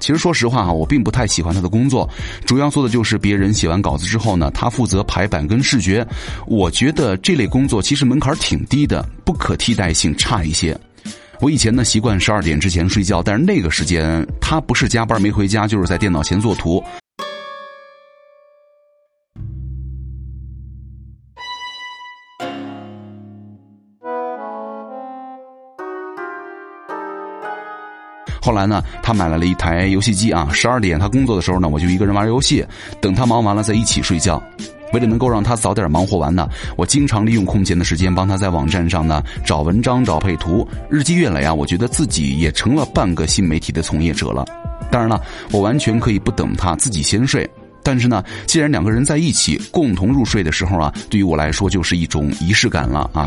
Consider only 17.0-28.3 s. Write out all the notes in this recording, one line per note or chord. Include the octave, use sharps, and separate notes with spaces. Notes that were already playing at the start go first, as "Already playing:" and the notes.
C#5 D5
C2 G#2
B5
G#2 C#4 F4 C5 F5
B3 E4 B4
A3 C#4
C4
D#4 F#4 C#5
F4 G4
G3 D#4 A4
G#4 D#5 F#5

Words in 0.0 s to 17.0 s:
其实说实话哈，我并不太喜欢他的工作，主要做的就是别人写完稿子之后呢，他负责排版跟视觉。我觉得这类工作其实门槛挺低的，不可替代性差一些。我以前呢习惯十二点之前睡觉，但是那个时间他不是加班没回家，就是在电脑前做图。